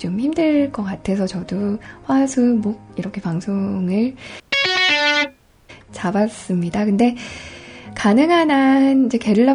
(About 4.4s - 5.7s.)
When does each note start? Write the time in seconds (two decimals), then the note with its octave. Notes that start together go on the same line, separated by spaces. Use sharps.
4.53 C#5
4.65 F#4
4.77 F#4
4.89 D4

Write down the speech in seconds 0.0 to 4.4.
좀 힘들 것 같아서 저도 화, 수, 목 이렇게 방송을